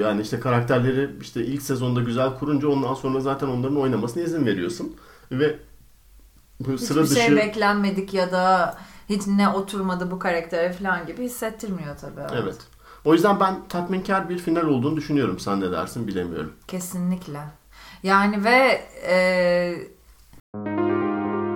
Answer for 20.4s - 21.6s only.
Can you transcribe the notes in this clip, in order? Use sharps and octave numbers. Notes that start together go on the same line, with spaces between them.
G#2
D#4
G#2 F4
G4
G#2 G4
G4
G#2
G4